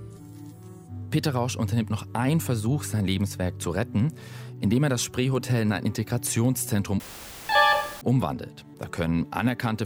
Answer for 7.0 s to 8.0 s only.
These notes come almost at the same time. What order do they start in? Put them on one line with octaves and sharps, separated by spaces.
A5 G#5 D5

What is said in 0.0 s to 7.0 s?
Peter Rausch unternimmt noch einen Versuch, sein Lebenswerk zu retten indem er das Spreehotel in ein Integrationszentrum